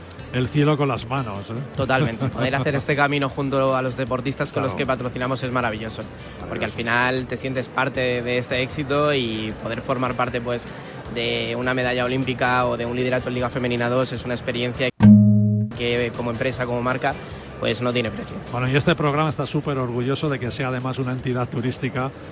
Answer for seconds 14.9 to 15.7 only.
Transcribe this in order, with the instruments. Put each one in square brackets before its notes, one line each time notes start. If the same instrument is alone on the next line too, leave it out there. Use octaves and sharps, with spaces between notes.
[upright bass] A2 G#3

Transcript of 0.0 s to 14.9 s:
el cielo con las manos. ¿eh? Totalmente. Poder hacer este camino junto a los deportistas con Claro. los que patrocinamos es maravilloso. Porque al final te sientes parte de este éxito y poder formar parte pues de una medalla olímpica o de un liderato en Liga Femenina 2 es una experiencia